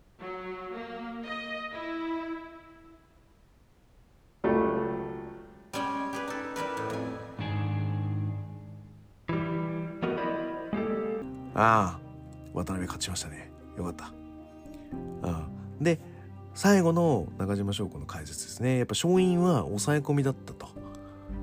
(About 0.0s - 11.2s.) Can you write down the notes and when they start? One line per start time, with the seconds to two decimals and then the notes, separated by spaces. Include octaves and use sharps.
0.19 F#3
0.71 A#3
1.26 D#5
1.71 E4
4.44 C#2 F#3 G3 A3
5.73 G3 G#3 C#4 G#4 G5
6.13 G4 G#4 B4
6.28 D#4 A4
6.56 G3 E4 A#4 B4
6.77 A2
6.90 F2 G#5
7.39 G#2 D#3 D4 G#4
9.29 E3 G3
10.02 F3 G3 B3 F#4 A#4 D#5
10.17 E4 C5 D5 D#5 B5
10.73 G#3 A#3 G4 A4